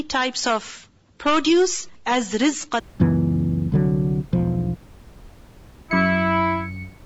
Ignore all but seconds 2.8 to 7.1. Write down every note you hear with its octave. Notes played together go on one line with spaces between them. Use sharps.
C#2 F#2 E3 B3
C2 D3 F#3
E1 B1 F3
F#2 E4 C#7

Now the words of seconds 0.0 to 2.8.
types of produce as رزقا